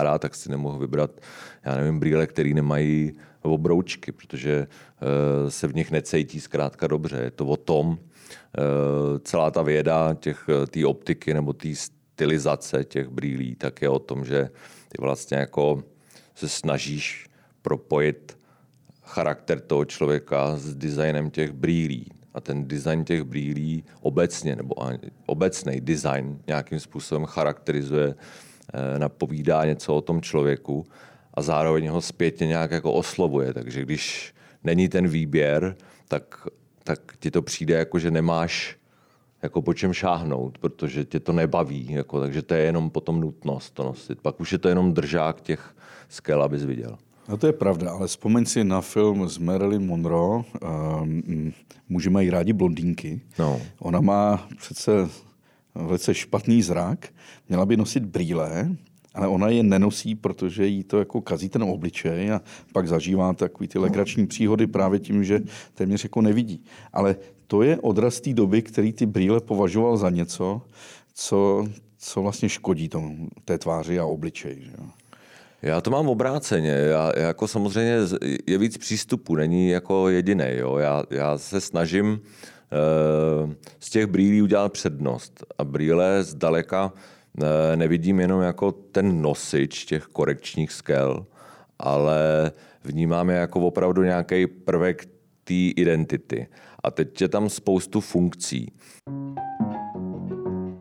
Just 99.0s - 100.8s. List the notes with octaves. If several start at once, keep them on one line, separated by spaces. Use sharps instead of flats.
C#3
G5
G#2
G#5
F#2
F#1
F#4
F#2